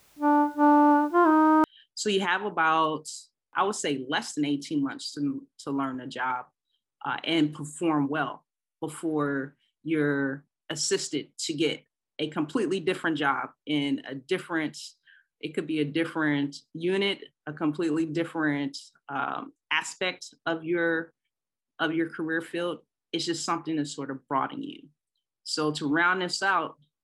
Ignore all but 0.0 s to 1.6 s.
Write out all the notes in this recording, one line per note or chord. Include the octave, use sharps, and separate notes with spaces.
D4
D4
F4
D#4